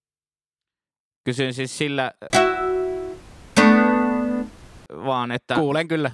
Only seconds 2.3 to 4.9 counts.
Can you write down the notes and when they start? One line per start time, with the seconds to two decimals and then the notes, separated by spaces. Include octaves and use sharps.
2.33 E4 F#4 E5
3.57 A3 B3 D4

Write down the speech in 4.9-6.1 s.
vaan, että Kuulen kyllä.